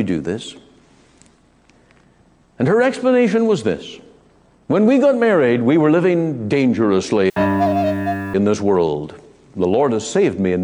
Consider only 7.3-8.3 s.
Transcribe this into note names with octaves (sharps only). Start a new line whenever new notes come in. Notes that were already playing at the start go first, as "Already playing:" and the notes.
G2 D#5
F5
D#5
F5
D#5
F5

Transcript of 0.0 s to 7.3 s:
do this? And her explanation was this When we got married, we were living dangerously